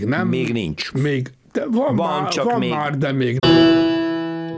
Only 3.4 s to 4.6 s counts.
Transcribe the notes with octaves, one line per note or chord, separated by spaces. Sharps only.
E3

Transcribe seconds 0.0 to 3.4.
nem. Még nincs. Még de van, van, már, csak van még... már, de még,